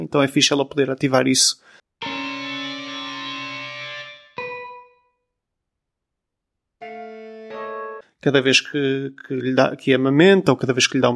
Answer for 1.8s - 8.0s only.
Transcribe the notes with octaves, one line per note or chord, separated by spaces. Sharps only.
C#4 A#4 D5 C6
B4
A3 F5
A#3 A4 A#4 C#5 D#5 E5 A5